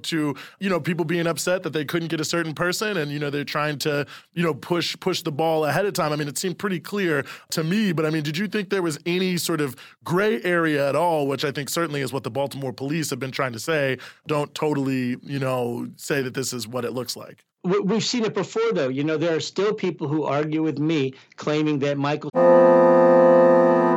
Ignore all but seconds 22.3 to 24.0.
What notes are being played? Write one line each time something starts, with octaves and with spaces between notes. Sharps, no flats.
F3 A3 B3 C4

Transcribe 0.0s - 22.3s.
to you know people being upset that they couldn't get a certain person, and you know they're trying to you know push push the ball ahead of time. I mean, it seemed pretty clear to me, but I mean, did you think there was any sort of gray area at all, which I think certainly is what the Baltimore police have been trying to say? Don't totally, you know, say that this is what it looks like we've seen it before, though. You know, there are still people who argue with me, claiming that Michael